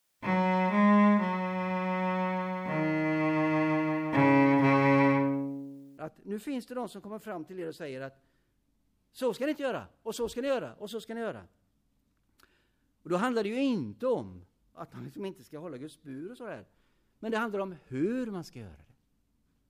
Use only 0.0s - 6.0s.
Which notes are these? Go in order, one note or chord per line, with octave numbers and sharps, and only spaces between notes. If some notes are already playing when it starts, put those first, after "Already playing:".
F#3
G#3
F#3
D#3
C#3
C#3